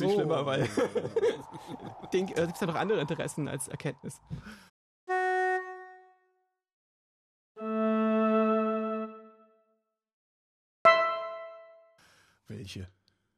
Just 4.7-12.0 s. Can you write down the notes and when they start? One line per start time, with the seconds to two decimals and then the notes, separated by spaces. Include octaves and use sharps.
5.09 F#4
7.62 A3 E5
10.85 E5 C6